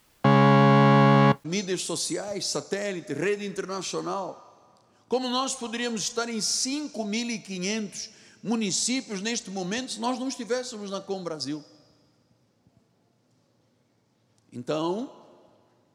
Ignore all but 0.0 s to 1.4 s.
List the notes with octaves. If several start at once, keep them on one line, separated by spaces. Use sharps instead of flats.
C#3 G#3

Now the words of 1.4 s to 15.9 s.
mídias sociais, satélite, rede internacional? Como nós poderíamos estar em 5.500 municípios neste momento se nós não estivéssemos na Com Brasil? Então,